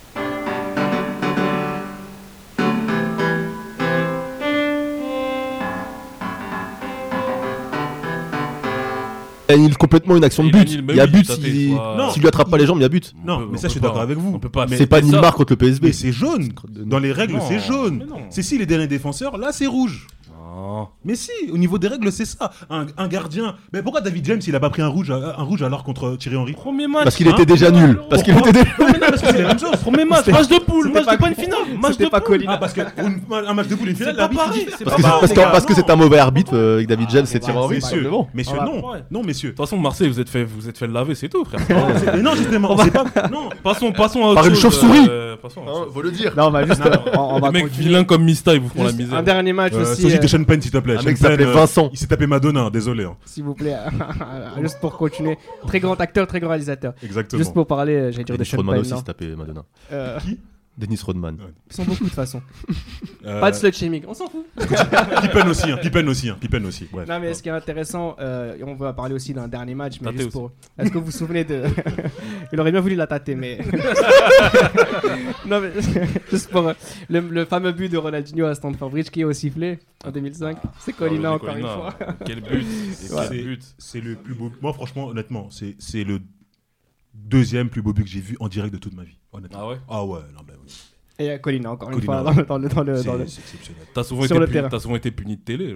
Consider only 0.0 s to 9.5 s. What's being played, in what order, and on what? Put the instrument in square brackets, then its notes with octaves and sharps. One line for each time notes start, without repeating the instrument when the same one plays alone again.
[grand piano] A2 C3 [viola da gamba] D4
[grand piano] G2 B2 [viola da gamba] G3
[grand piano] B2 D3 [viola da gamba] G3
[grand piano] D3 F#3
D3 F#3
[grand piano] D3 F#3 [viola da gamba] G3
[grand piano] D3 F#3 [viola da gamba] A3
[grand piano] C3 E3
E3 G3
[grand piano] C3 E3 [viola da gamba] C4
[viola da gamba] D4
C4
[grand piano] F#2 A2
F#2 A2
G2
F#2 A2
[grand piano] G2 [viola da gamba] C4
[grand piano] F#2 A2 [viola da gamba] C4
[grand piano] G2 B2
A2 C3
B2 D3
C3 E3
B2 D3
[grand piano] A2 C3 [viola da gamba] C4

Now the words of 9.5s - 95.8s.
annule complètement une action de but. il y a but s'il s'il lui attrape pas les jambes, il y a but. On Non, peut- mais ça, je suis d'accord avec vous. On peut pas. Mais- C'est pas marque contre le PSB. Mais c'est jaune. Dans les règles, c'est jaune. C'est si les derniers défenseurs, là, c'est rouge. Ah. Mais si, au niveau des règles, c'est ça. Un, un gardien. Mais pourquoi David James, il a pas pris un rouge, un rouge alors contre Thierry Henry? Premier match. Parce qu'il Hein était déjà nul. Parce qu'il était déjà Non, non, parce que c'est la même chose. Premier match, match de poule, match pas- de pas une finale, match de pas poule. Ah, parce que une- un match de poule, une finale, l'arbitre, Parce que, non. c'est un mauvais arbitre euh, avec David James et Thierry Henry. Messieurs, On va- non. Non, messieurs. De toute façon, Marseille, vous êtes fait, vous êtes fait laver, c'est tout, frère. Mais non, justement, c'est pas. Non. passons, passons à autre Par une chauve-souris. euh, chose. faut le dire. Là, on va juste. euh, continuer. vilains comme Mista, ils vous font la misère. un dernier match Euh, aussi. S'il te plaît. Un mec s'appelait euh, Vincent. Il s'est tapé Madonna, désolé. hein. S'il vous plaît, juste pour continuer. Très grand acteur, très grand réalisateur. Exactement. Juste pour parler, euh, j'allais dire de Sean Rodman Penn. aussi non s'est tapé Madonna. Euh, Dennis Rodman. Ils sont beaucoup de toute façon. Euh, Pas de slut shaming, on s'en fout. Pippen aussi, hein, Pippen aussi, hein, Pippen aussi. Bref. Non, mais ce qui est intéressant, euh, et on va parler aussi d'un dernier match, mais juste aussi. pour. Est-ce que vous vous souvenez de. Il aurait bien voulu la tâter, mais. non, mais juste pour. euh, Le, le fameux but de Ronaldinho à Stamford Bridge qui est au sifflet en 2005. C'est Colina Ah, encore une fois. Quel but. Quel but. C'est le plus beau. Moi, franchement, honnêtement, c'est c'est le deuxième plus beau but que j'ai vu en direct de toute ma vie. Honnêtement. Ah ouais? Ah ouais, non, mais oui. Et euh, Colina encore une Colina. fois dans le. Dans le, dans le, dans le- C'est c'est exceptionnel. T'as souvent, été puni- terrain. t'as souvent été puni de télé.